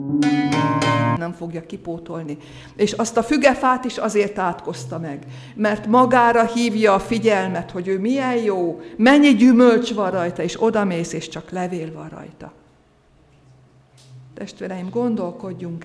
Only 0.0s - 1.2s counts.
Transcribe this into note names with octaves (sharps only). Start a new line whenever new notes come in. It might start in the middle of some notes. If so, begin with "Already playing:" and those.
Already playing: C#3
D3
B3
D3
A#2 D#3
A#2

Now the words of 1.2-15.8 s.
nem fogja kipótolni. És azt a fügefát is azért átkozta meg, mert magára hívja a figyelmet, hogy ő milyen jó, mennyi gyümölcs van rajta, és odamész, és csak levél van rajta. Testvéreim, gondolkodjunk